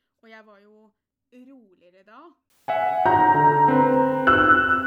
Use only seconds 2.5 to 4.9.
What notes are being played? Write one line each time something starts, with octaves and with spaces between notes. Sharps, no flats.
E5 F#5 G#5
A#5 G6
D3
C4 B4
E6 F#6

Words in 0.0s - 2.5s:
Og jeg var jo roligere da.